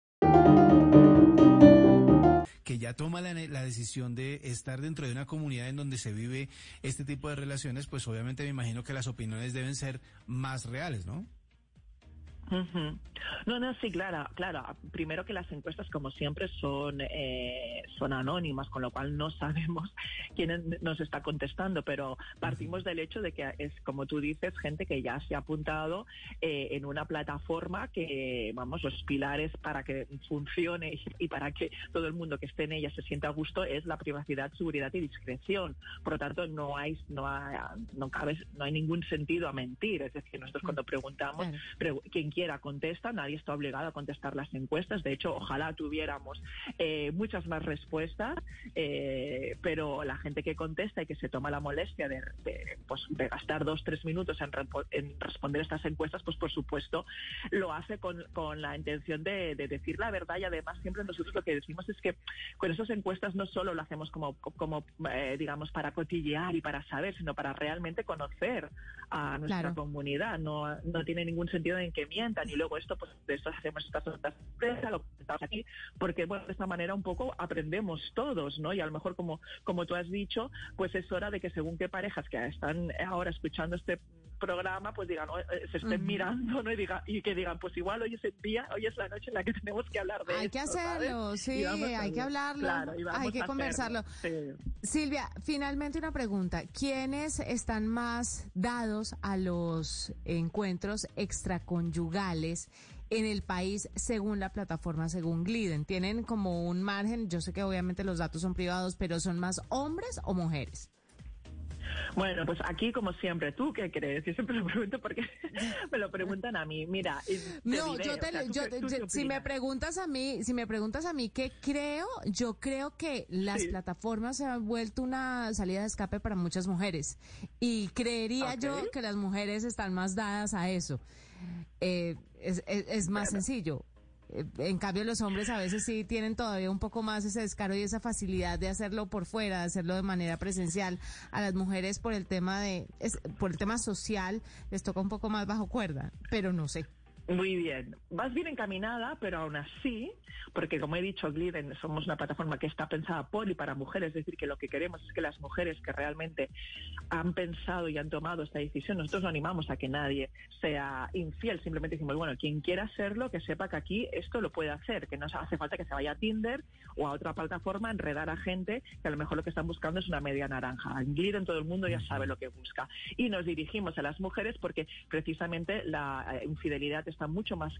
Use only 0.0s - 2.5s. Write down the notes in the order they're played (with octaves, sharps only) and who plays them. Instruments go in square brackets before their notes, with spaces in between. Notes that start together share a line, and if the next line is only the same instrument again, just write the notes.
[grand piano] D#2 G4
F4
D3 G3 D#4
F4
D#2 D#4
D#4
D3 G3 D#4
D#4
C2 D#4
C3 G3 D#4
C2 D4
C3 G3
D#2 D#4
F4